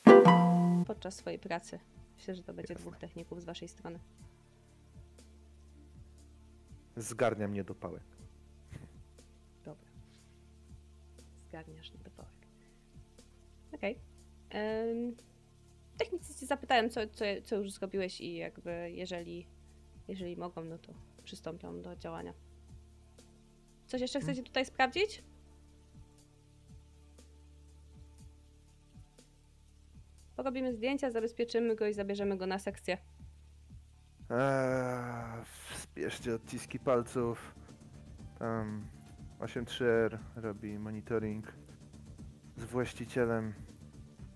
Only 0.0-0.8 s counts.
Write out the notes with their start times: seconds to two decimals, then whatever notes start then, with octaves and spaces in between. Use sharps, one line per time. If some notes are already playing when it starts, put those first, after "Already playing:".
0.07 A#3 F4 G4 B4
0.25 F3 B5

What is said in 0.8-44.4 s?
Podczas swojej pracy. Myślę, że to będzie Jasne. dwóch techników z waszej strony. Zgarnia mnie do pałek. Dobra. Zgarniasz niedopołek. Okej. Em, Technicy cię zapytają, co, co, co już zrobiłeś i jakby jeżeli, jeżeli mogą, no to przystąpią do działania. Coś jeszcze chcecie tutaj sprawdzić? Porobimy zdjęcia, zabezpieczymy go i zabierzemy go na sekcję. Eee, zbierzcie odciski palców. Tam 83R robi monitoring z właścicielem.